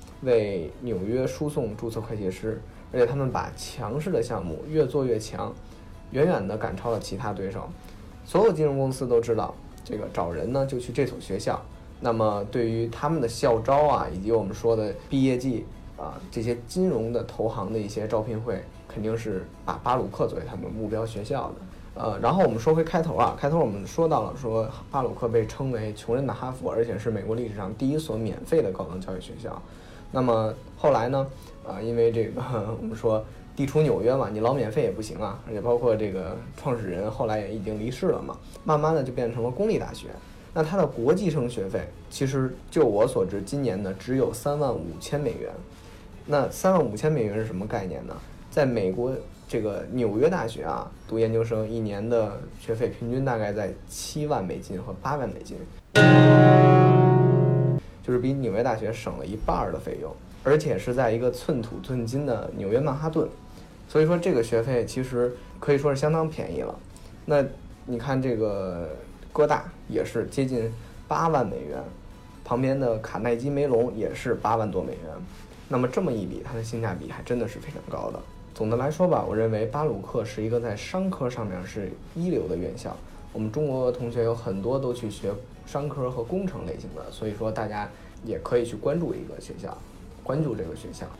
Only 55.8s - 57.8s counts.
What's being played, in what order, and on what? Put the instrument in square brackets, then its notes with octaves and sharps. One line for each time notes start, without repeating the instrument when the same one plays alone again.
[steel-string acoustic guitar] C3 D#3 F3 [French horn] F#3 [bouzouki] G#3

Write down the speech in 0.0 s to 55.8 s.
为纽约输送注册会计师，而且他们把强势的项目越做越强，远远的赶超了其他对手。所有金融公司都知道，这个找人呢就去这所学校。那么对于他们的校招啊，以及我们说的毕业季。啊，这些金融的投行的一些招聘会肯定是把巴鲁克作为他们目标学校的。呃，然后我们说回开头啊，开头我们说到了说巴鲁克被称为穷人的哈佛，而且是美国历史上第一所免费的高等教育学校。那么后来呢，啊，因为这个我们说地处纽约嘛，你老免费也不行啊，而且包括这个创始人后来也已经离世了嘛，慢慢的就变成了公立大学。那它的国际生学费，其实就我所知，今年呢只有三万五千美元。那三万五千美元是什么概念呢？在美国这个纽约大学啊，读研究生一年的学费平均大概在七万美金和八万美金，